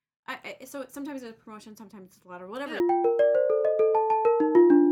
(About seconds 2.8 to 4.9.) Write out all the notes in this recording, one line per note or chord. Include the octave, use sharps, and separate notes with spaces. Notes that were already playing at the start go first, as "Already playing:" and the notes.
Already playing: F4
G5
A#4
D5
C5
A4
D#5
A4
A5
A5
A#4
D#4
F4
D4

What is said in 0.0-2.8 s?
I, I, so sometimes it's a promotion sometimes it's a lot or whatever Yeah.